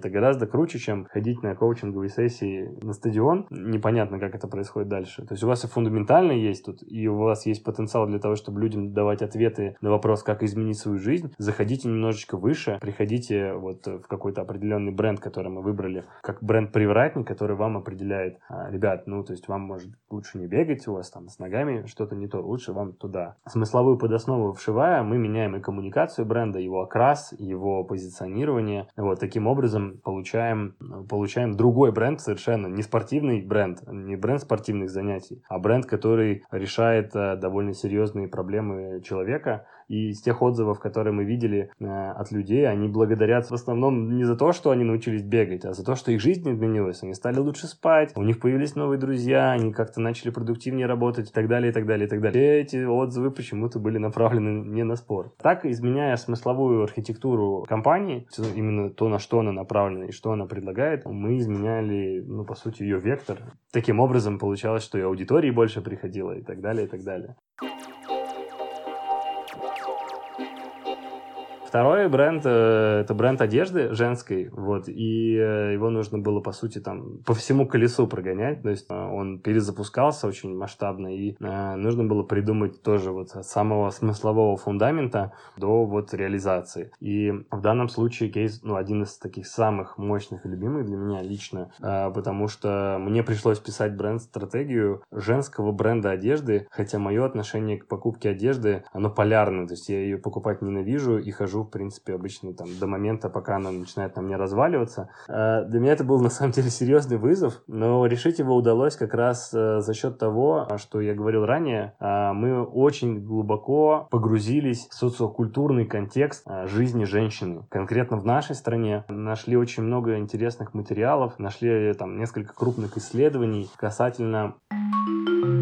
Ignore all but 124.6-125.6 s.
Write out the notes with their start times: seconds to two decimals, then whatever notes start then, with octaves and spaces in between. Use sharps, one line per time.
124.71 G#3
124.93 C#6
125.07 E4
125.27 F4
125.43 C3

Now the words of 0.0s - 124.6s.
Это гораздо круче, чем ходить на коучинговые сессии на стадион. Непонятно, как это происходит дальше. То есть у вас и фундаментально есть тут, и у вас есть потенциал для того, чтобы людям давать ответы на вопрос, как изменить свою жизнь. Заходите немножечко выше, приходите вот в какой-то определенный бренд, который мы выбрали, как бренд-привратник, который вам определяет, а, ребят, ну, то есть вам, может, лучше не бегать, у вас там с ногами что-то не то, лучше вам туда. Смысловую подоснову вшивая, мы меняем меняем и коммуникацию бренда, его окрас, его позиционирование. Вот таким образом получаем, получаем другой бренд совершенно, не спортивный бренд, не бренд спортивных занятий, а бренд, который решает э, довольно серьезные проблемы человека, и из тех отзывов, которые мы видели э, от людей, они благодарят в основном не за то, что они научились бегать, а за то, что их жизнь изменилась. Они стали лучше спать, у них появились новые друзья, они как-то начали продуктивнее работать и так далее, и так далее, и так далее. Все эти отзывы почему-то были направлены не на спорт. Так, изменяя смысловую архитектуру компании, именно то, на что она направлена и что она предлагает, мы изменяли, ну, по сути, ее вектор. Таким образом, получалось, что и аудитории больше приходило и так далее, и так далее. Второй бренд э, это бренд одежды женской, вот, и э, его нужно было, по сути, там по всему колесу прогонять, то есть э, он перезапускался очень масштабно, и нужно было придумать тоже вот от самого смыслового фундамента до вот реализации. И в данном случае кейс, ну, один из таких самых мощных и любимых для меня лично, потому что мне пришлось писать бренд-стратегию женского бренда одежды, хотя мое отношение к покупке одежды, оно полярно, то есть я ее покупать ненавижу и хожу в принципе, обычно там до момента, пока она начинает на мне разваливаться. Э, для меня это был на самом деле серьезный вызов, но решить его удалось как раз э, за счет того, что я говорил ранее, э, мы очень глубоко погрузились в социокультурный контекст жизни женщины. Конкретно в нашей стране нашли очень много интересных материалов, нашли там несколько крупных исследований касательно